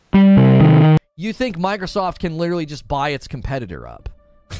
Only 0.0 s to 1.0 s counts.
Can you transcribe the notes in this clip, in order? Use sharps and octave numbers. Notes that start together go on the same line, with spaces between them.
G3
C3
D#3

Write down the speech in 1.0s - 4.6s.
You think Microsoft can literally just buy its competitor up?